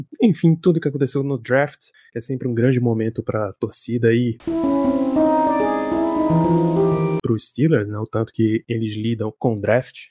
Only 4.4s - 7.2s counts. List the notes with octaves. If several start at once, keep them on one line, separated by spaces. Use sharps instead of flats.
E4
C#4
C4
D#4
D5
G#4
E4
D#4
E3
F3
G4
D#3